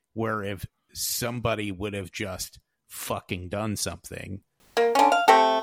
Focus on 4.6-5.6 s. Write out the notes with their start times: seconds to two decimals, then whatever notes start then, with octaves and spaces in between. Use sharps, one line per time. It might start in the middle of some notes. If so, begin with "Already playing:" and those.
4.77 A#3
4.95 D3 C#4
5.12 F5
5.28 A3 C4 G4 A4